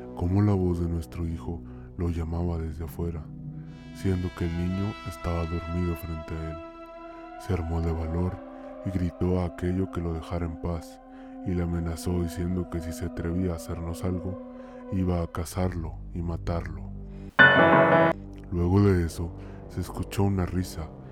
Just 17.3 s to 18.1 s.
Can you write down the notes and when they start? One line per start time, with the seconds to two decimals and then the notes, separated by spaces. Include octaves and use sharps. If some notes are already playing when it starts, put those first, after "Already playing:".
17.39 F#1 F#6 A6
17.56 F#2 E3
17.72 F#1
17.92 E3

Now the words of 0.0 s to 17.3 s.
cómo la voz de nuestro hijo lo llamaba desde afuera, siendo que el niño estaba dormido frente a él. Se armó de valor y gritó a aquello que lo dejara en paz y le amenazó diciendo que si se atrevía a hacernos algo, iba a cazarlo y matarlo.